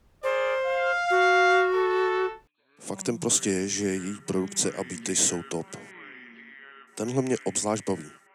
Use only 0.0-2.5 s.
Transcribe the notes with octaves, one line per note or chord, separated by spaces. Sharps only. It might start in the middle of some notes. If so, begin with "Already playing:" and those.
G#4 A#4 C5 D5
F5
F#4
A4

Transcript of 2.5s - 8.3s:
faktem prostě je, že její produkce a beaty jsou top. Tenhle mě obzvlášť baví.